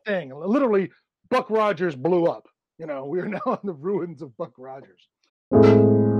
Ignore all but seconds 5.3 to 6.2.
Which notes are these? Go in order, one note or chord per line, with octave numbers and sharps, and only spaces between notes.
A2 G#3 C4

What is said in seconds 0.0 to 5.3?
thing. Literally, Buck Rogers blew up. You know, we are now in the ruins of Buck Rogers.